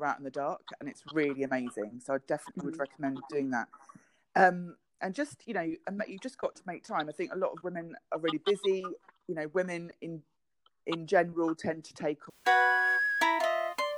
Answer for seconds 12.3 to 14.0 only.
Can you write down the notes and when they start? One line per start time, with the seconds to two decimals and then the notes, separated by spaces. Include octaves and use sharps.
12.46 F#4 B4 B5 G#6
13.21 E4 A#5 B5
13.40 F4 D#5 E5
13.78 D5 C6